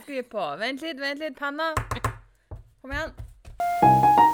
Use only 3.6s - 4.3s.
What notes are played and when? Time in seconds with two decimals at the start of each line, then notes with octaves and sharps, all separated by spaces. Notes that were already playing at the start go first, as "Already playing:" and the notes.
Already playing: F5
3.82 C2 G#5
4.03 G#5
4.18 A#5